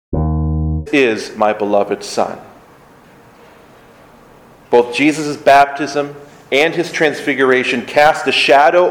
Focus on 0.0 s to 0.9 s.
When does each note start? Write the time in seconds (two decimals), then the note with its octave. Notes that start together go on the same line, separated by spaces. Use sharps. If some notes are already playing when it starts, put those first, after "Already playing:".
0.13 D#2